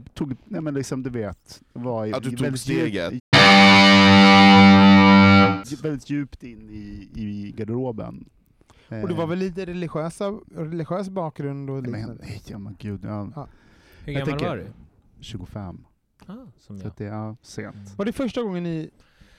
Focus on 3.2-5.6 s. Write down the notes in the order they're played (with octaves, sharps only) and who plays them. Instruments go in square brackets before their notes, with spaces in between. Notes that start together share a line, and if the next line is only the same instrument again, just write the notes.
[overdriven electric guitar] D2 G2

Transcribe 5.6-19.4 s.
Djupt, väldigt djupt in i, i garderoben. Och du var väl lite religiösa, religiös bakgrund och Nej men, liknande? nej, ja, men gud, ja, Ja. Hur Jag gammal tänker- var du? 25. Ah, som, Så jag. att det är sent. Var det första gången ni...